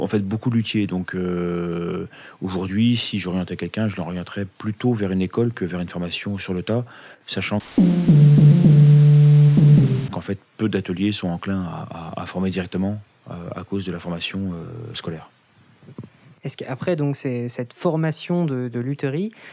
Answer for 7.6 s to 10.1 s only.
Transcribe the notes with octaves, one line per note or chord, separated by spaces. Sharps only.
F3
D3
D3
F3
D3
D3
C3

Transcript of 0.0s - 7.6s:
en fait beaucoup de luthiers. Donc euh, aujourd'hui, si j'orientais quelqu'un, je l'orienterais plutôt vers une école que vers une formation sur le tas, sachant